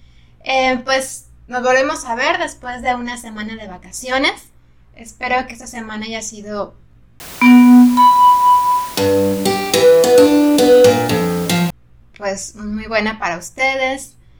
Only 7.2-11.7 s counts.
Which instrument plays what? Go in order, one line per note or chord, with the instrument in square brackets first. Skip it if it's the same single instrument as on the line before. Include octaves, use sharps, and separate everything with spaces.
[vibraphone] B3
B5
[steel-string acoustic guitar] G2
G4
E3
B3
D4
B3
A#2
F2
F3